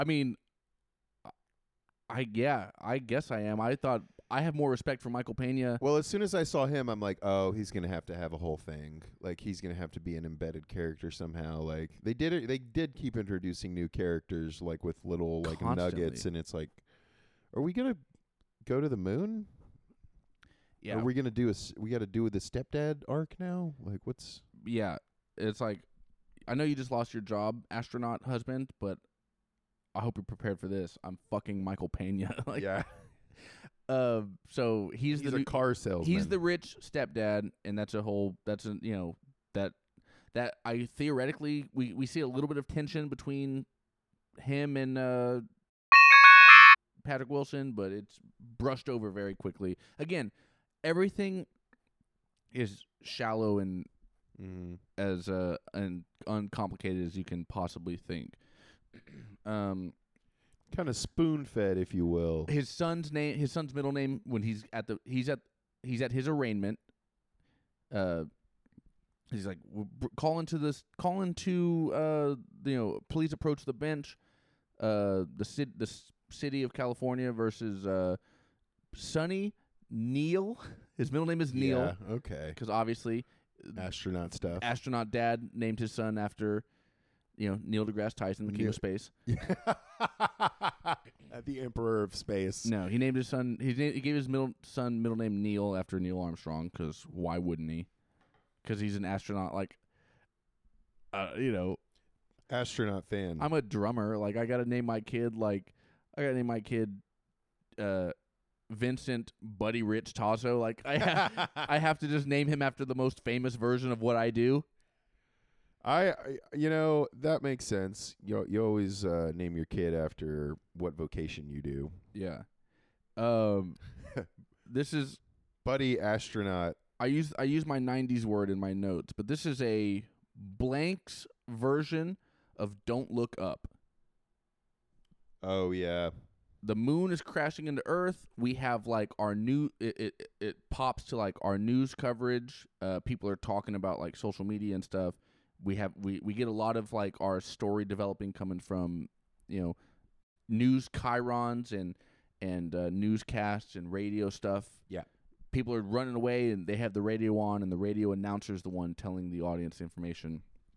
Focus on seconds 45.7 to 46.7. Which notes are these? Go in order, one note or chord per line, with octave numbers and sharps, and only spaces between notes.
C#6 A#6 D#7 E7
C#6 G#6 C#7
C#6 F#6 G#6 C#7
D6 E6 A6 C7 D7